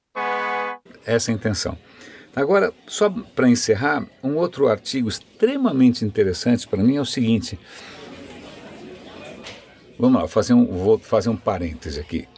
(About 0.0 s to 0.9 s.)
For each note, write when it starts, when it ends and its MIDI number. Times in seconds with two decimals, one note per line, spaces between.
0.17 0.72 56
0.17 0.72 59
0.17 0.72 71
0.17 0.72 78
0.17 0.72 80
0.17 0.72 85